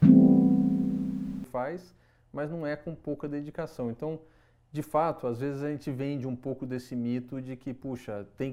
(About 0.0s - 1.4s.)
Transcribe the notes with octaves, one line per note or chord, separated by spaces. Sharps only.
E3 G3 A3 B3 C4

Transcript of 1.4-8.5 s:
faz, mas não é com pouca dedicação. Então, de fato, às vezes a gente vende um pouco desse mito de que, puxa, tem